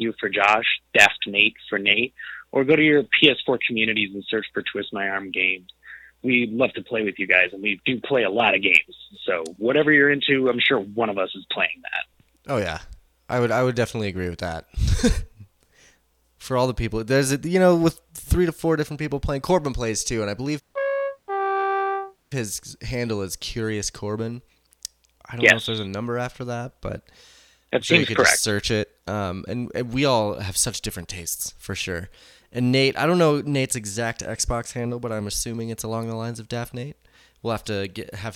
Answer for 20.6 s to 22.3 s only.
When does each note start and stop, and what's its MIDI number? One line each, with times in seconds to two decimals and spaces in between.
20.76 21.08 73
21.29 22.07 67